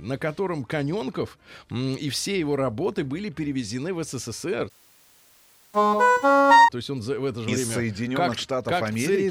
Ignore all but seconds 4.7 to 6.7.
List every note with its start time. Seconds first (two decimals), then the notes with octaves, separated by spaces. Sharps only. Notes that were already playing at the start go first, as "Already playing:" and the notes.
5.75 G#3
5.99 B4
6.23 C#4
6.50 A#5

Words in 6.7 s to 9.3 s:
То есть он в это же Из время... Соединенных как, Штатов как Америки?